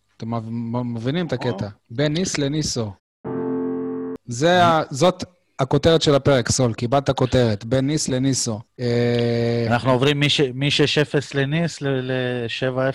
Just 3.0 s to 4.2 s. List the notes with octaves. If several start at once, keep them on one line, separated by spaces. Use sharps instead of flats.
F2 C3 F3 A3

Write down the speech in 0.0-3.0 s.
אתם מב- מבינים את הקטע? בין ניס לניסו.